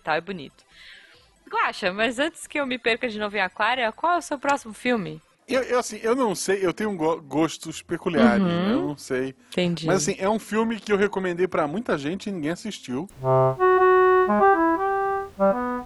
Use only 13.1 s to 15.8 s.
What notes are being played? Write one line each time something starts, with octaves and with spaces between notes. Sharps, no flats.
C3
F#4
F#4
G#3
G4
E4
G4
G3
B3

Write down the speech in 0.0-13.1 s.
e tal, é bonito. Guaxa, mas antes que eu me perca de novo em Aquária, qual é o seu próximo filme? Eu, eu, assim, eu não sei, eu tenho go- gostos peculiares, Uhum. né? eu não sei. Entendi. Mas assim, é um filme que eu recomendei pra muita gente e ninguém assistiu.